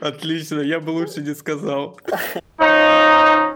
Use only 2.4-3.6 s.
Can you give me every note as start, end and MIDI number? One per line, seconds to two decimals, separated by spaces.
2.60 3.52 53
2.60 3.52 61
2.60 3.52 63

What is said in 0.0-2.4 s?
Отлично, я бы лучше не сказал.